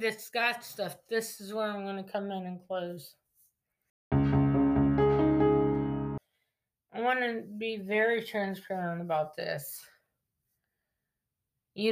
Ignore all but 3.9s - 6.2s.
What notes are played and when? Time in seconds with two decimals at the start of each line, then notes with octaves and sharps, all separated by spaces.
4.12 C#2
4.33 C#2
4.54 C#3
4.76 C#2
4.98 G#4
5.19 D#4
5.40 G#4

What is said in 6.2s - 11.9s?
I want to be very transparent about this. You